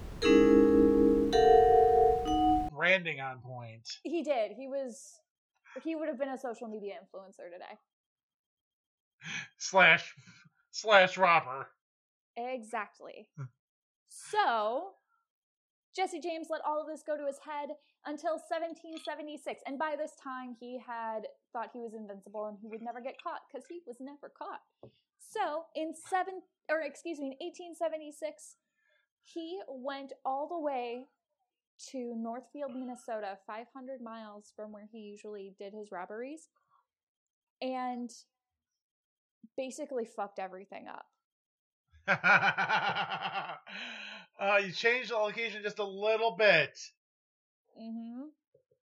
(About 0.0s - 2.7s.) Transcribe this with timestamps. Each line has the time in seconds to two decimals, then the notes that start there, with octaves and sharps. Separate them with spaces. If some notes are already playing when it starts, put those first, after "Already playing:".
0.22 G#3 C#4 D#4 E4 G#4 A#4
1.33 G4 A4 A#4 F5 F#5
2.26 D#4 F#5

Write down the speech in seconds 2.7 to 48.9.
branding on point. he did. He was, he would have been a social media influencer today. Slash slash robber. Exactly. Hmm. so, Jesse James let all of this go to his head until 1776. And by this time, he had thought he was invincible and he would never get caught because he was never caught. So, in seven, or excuse me, in 1876, he went all the way to Northfield, Minnesota, 500 miles from where he usually did his robberies, and basically fucked everything up. uh, you changed the location just a little bit. Mm-hmm.